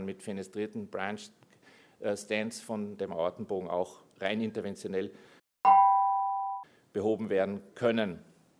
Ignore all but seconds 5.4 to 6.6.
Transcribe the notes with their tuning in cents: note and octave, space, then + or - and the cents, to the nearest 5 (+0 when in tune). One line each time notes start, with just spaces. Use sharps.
G5 +0 B5 +0